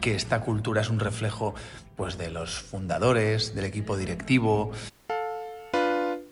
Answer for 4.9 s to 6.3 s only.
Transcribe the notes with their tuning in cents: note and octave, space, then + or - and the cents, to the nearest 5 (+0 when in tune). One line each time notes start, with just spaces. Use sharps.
A4 +0 F5 +25
D4 +0 F4 +0 B4 +0